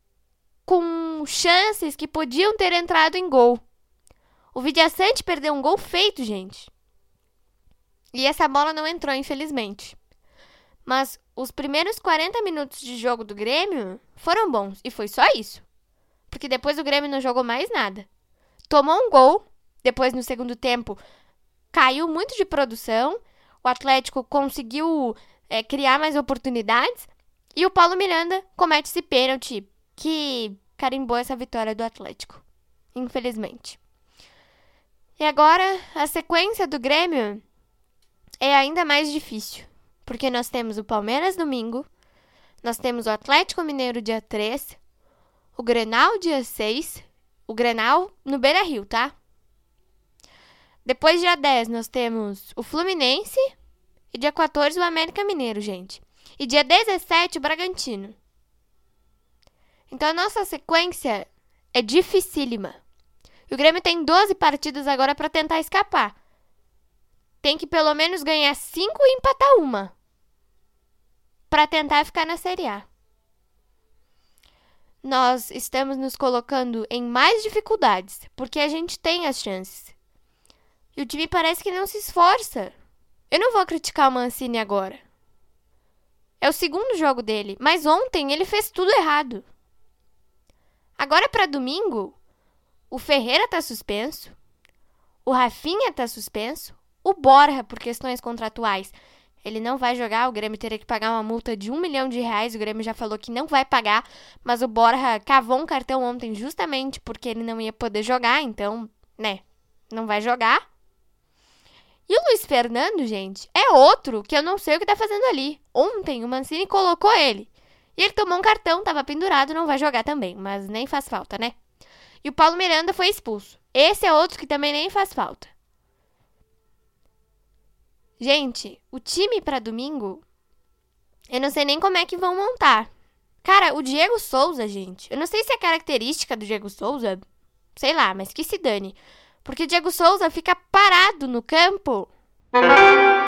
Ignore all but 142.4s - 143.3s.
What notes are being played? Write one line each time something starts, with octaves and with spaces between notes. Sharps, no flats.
B3
F3
C#4
G4